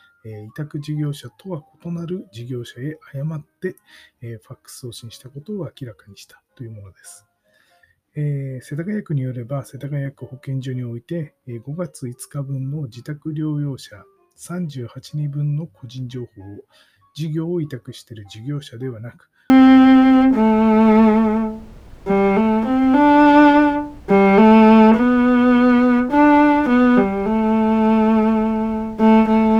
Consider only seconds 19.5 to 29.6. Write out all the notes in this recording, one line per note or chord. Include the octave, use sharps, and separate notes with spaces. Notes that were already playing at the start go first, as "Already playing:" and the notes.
Already playing: C4
A3
G3
A3
C4
D4
G3
A3
B3
D4
B3
G3
A3
A3
A3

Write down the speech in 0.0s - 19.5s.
え委託事業者とは異なる事業者へ誤って、えファックス送信したことを明らかにしたというものです。えー、世田谷区によれば、世田谷区保健所において、えー、5月5日分の自宅療養者 38人分の個人情報を 事業を委託している事業者ではなく、